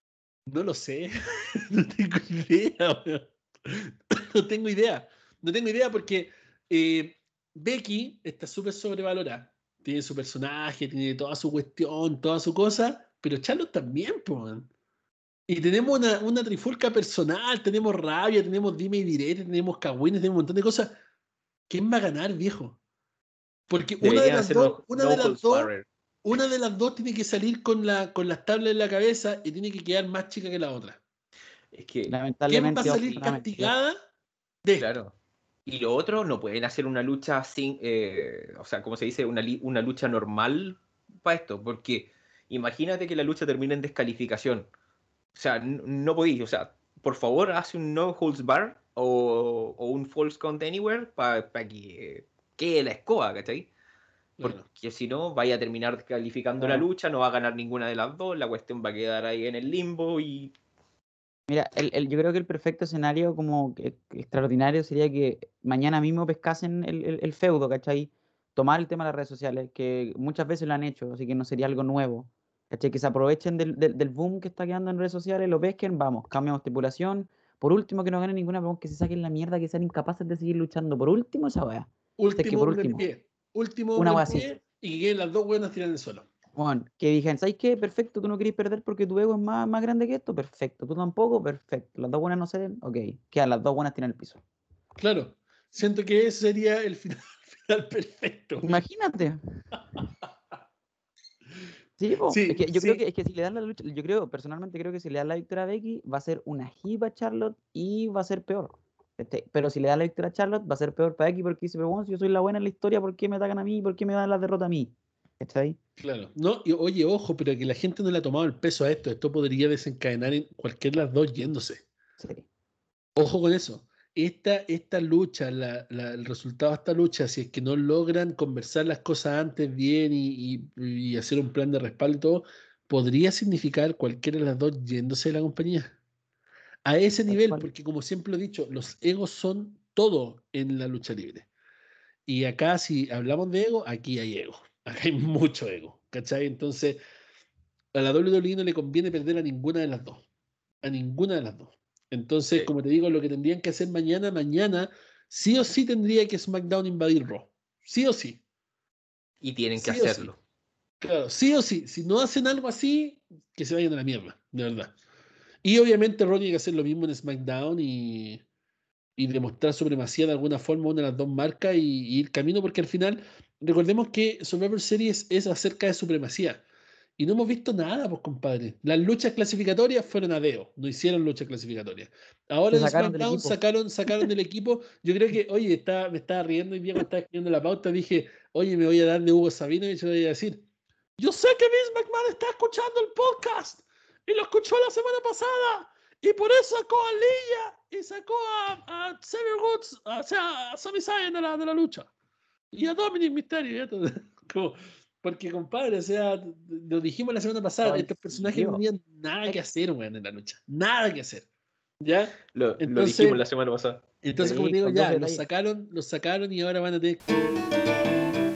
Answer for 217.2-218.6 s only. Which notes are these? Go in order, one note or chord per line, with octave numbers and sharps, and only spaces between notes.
C3 D#3 A3 E4
F#4
D4 D#4
D3 D4 E4 D5
D#3 B3 C4 D4 E4 A5
C#3 G3 E4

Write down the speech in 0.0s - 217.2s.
No lo sé. no tengo idea. weón. no tengo idea. No tengo idea porque eh, Becky está súper sobrevalorada. Tiene su personaje, tiene toda su cuestión, toda su cosa, pero Charlotte también, man. Y tenemos una, una trifulca personal, tenemos rabia, tenemos dime y direte, tenemos cagüines, tenemos un montón de cosas. ¿Quién va a ganar, viejo? Porque una de las dos, una de las dos. Una de las dos tiene que salir con, la, con las tablas en la cabeza y tiene que quedar más chica que la otra. Es que, ¿Quién Lamentablemente. va a salir castigada de esto? claro. Y lo otro, no pueden hacer una lucha sin, eh, o sea, como se dice, una, li- una lucha normal para esto, porque imagínate que la lucha termina en descalificación. O sea, n- no podéis, o sea, por favor, hace un no holds bar o, o un false count anywhere para que eh, quede la escoba, ¿cachai? Porque si no, vaya a terminar descalificando la lucha, no va a ganar ninguna de las dos, la cuestión va a quedar ahí en el limbo y Mira, el, el- yo creo que el perfecto escenario como extraordinario sería que mañana mismo pescasen el, el- el feudo, ¿cachai? Tomar el tema de las redes sociales, que muchas veces lo han hecho, así que no sería algo nuevo. ¿Cachai? Que se aprovechen del, del- del boom que está quedando en redes sociales, lo pesquen, vamos, cambiamos estipulación. Por último, que no ganen ninguna, vamos, que se saquen la mierda, que sean incapaces de seguir luchando. Por último, esa weá. Último por último. pie. Último Una pie y que queden las dos buenas tirando el suelo. Bueno, que dijeran, ¿sabes qué? Perfecto, tú no querés perder porque tu ego es más, más grande que esto, perfecto. Tú tampoco, perfecto. Las dos buenas no ceden, ok. Quedan las dos buenas tiran el piso. Claro. Siento que ese sería el final, final perfecto. Imagínate. Sí, po, Sí, es que yo creo que, es que si le dan la lucha, yo creo, personalmente creo que si le dan la victoria a Becky, va a ser una jiba Charlotte y va a ser peor. Este, pero si le dan la victoria a Charlotte, va a ser peor para Becky porque dice, pero bueno, si yo soy la buena en la historia, ¿por qué me atacan a mí? ¿Por qué me dan la derrota a mí? ¿Está ahí? Claro. No, y, oye, ojo, pero que la gente no le ha tomado el peso a esto. Esto podría desencadenar en cualquiera de las dos yéndose. Sí. Ojo con eso. Esta, esta lucha, la- la- el resultado de esta lucha, si es que no logran conversar las cosas antes bien y, y- y hacer un plan de respaldo y todo, podría significar cualquiera de las dos yéndose de la compañía. A ese nivel, porque como siempre lo he dicho, los egos son todo en la lucha libre. Y acá, si hablamos de ego, aquí hay ego. Acá hay mucho ego. ¿Cachai? Entonces, a la WWE no le conviene perder a ninguna de las dos. A ninguna de las dos. Entonces, Sí. como te digo, lo que tendrían que hacer mañana, mañana, sí o sí tendría que SmackDown invadir Raw. Sí o sí. y tienen que Sí o sí. hacerlo. Claro, sí o sí. Si no hacen algo así, que se vayan a la mierda, de verdad. Y obviamente Raw tiene que hacer lo mismo en SmackDown y, y demostrar supremacía de alguna forma una de las dos marcas y, y ir camino, porque al final, recordemos que Survivor Series es acerca de supremacía. Y no hemos visto nada, pues compadre. Las luchas clasificatorias fueron a Deo, no hicieron luchas clasificatorias. Ahora en sacaron SmackDown sacaron, sacaron del equipo. Yo creo que, oye, estaba, me estaba riendo día cuando estaba escribiendo la pauta. Dije, oye, me voy a dar de Hugo Sabino y yo le voy a decir, yo sé que Vince McMahon está escuchando el podcast y lo escuchó la semana pasada y por eso sacó a Lilla y sacó a, a Xavier Woods, o sea, a Sami Zayn de la, de la lucha y a Dominic Mysterio. Como- porque, compadre, o sea, lo dijimos la semana pasada, Ay, estos personajes no tenían nada que hacer, weón, en la lucha. Nada que hacer. ¿Ya? Lo, dijimos la semana pasada. Entonces, como Sí, te digo, ya, los sacaron, los sacaron y ahora van a tener